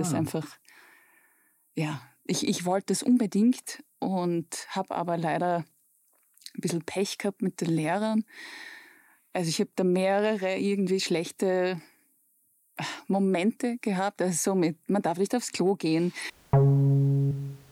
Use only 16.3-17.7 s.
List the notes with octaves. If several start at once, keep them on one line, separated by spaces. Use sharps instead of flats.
C#3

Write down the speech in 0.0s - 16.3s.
das einfach, ja, ich, ich wollte das unbedingt und habe aber leider ein bisschen Pech gehabt mit den Lehrern. Also ich habe da mehrere irgendwie schlechte Momente gehabt, also so mit, man darf nicht aufs Klo gehen